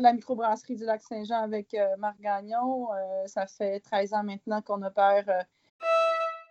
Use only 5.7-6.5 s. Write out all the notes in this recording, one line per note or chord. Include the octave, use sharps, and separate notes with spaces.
E5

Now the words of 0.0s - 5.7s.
la microbrasserie du Lac-Saint-Jean avec euh, Marc Gagnon. Euh, ça fait 13 ans maintenant qu'on opère euh,